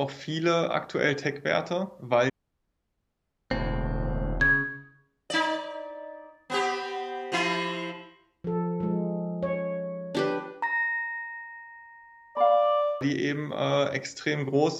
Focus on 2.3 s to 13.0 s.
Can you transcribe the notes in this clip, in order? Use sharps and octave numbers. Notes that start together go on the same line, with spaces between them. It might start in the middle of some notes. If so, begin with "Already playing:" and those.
E1 D2 A2 C4
C#3 G#6
D#4 D5
B3 C4 G4
C3 F3 E4
F3 A4
F3 G#3
C#5
D4 G4 B4
A#5 A#6
D5 F5 B5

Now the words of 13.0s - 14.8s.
die eben äh, extrem groß